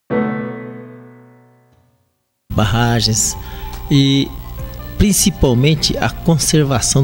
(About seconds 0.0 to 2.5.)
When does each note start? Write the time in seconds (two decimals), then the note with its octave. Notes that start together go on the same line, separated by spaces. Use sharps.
0.10 B1 A3 B3